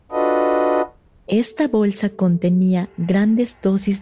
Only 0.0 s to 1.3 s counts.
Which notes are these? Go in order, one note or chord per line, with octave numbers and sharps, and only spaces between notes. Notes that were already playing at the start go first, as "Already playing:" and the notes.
D4 F4 F#4 A4 B4 D#5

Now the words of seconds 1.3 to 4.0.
esta bolsa contenía grandes dosis